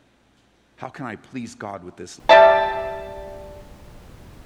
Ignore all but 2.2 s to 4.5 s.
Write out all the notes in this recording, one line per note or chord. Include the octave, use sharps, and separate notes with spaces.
G3 D5 E5 A5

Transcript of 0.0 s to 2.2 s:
How can I please God with this